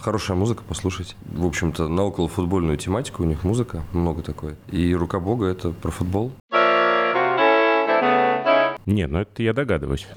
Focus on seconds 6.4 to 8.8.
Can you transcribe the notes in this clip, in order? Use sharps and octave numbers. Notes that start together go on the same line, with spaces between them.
F3 A#3 A#4 C#5 D5 E5
C3 F4 F#4
C#4 E4 A4
E3 A3 C4 D4 E4
C#3 A3 B3
C#3 C#4 D#4 E4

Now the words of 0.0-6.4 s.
Хорошая музыка, послушать. В общем-то, на околофутбольную тематику у них музыка, много такой. И «Рука Бога»— это про футбол.